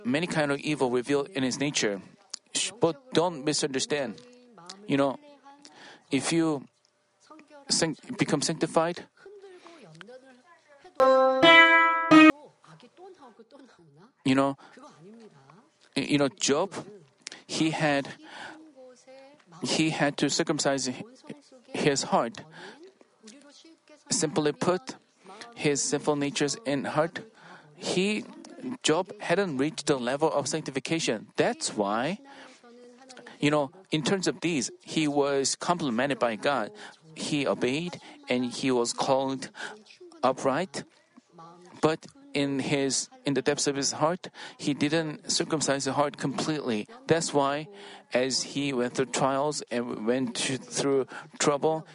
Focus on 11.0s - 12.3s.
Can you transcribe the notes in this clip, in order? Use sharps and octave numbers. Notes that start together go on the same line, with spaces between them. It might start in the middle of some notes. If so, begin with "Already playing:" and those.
Already playing: C4
E4
D#4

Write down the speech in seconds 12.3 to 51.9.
you know, you know, Job, he had he had to circumcise his heart. Simply put, his sinful natures in heart, he Job hadn't reached the level of sanctification. That's why, you know, in terms of these, he was complimented by God. He obeyed and he was called upright. But in his in the depths of his heart, he didn't circumcise the heart completely. That's why, as he went through trials and went through trouble,